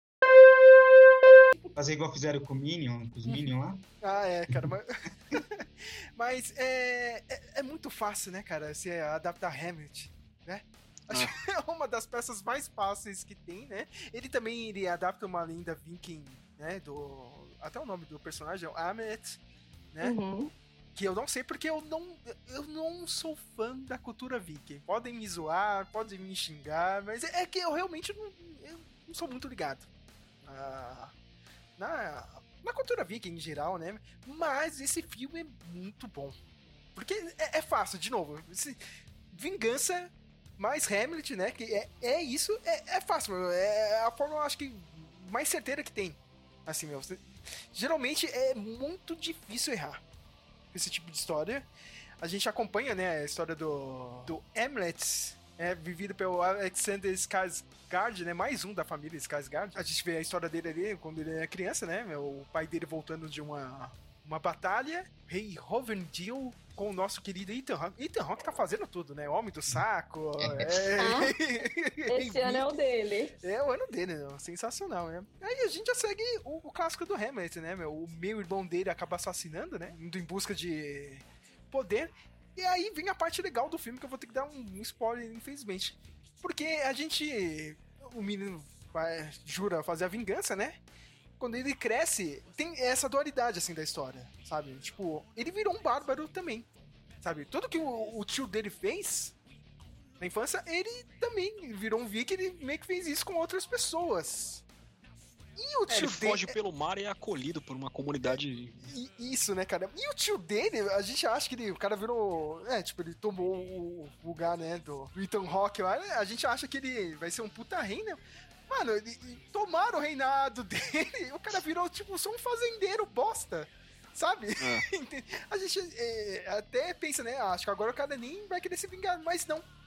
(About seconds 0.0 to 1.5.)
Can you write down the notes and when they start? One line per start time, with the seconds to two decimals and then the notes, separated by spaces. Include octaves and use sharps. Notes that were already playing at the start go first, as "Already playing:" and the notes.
0.22 C5
1.23 C5